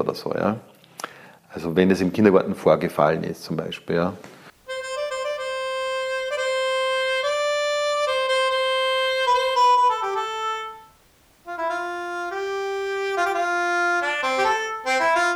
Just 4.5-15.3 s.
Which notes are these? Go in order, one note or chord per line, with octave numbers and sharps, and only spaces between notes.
C5
C5
D5
C5
D5
C5
D5
C5
D5
C5
C5
C5
B4
C5
B4
B4
A4
G4
A4
F4
E4
F4
G4
F4
G4
F4
D4
C4
G4
A4
C4
E4
F4